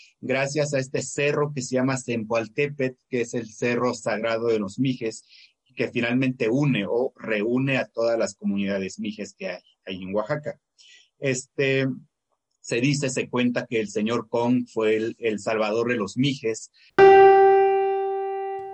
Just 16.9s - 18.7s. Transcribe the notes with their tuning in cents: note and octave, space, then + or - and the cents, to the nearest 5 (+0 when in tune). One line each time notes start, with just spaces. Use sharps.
G4 -10